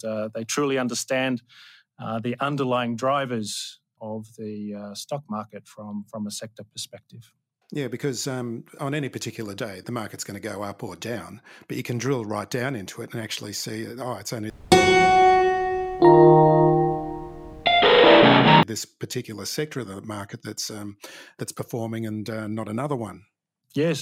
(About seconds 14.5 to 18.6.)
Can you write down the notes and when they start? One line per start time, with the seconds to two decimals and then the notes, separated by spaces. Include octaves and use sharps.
14.72 F#4
16.02 D#3 F4 A#5
17.67 F5
17.83 G#4 A#4 B4
18.04 E4 G#4 A#4 D5 E5
18.22 C3 A3 C#4
18.46 A2 D#3 F#3 A#5